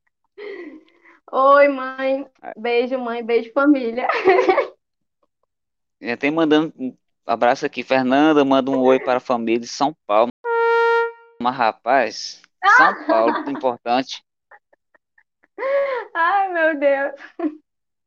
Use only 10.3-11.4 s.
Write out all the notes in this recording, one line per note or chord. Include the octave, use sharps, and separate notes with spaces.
A#4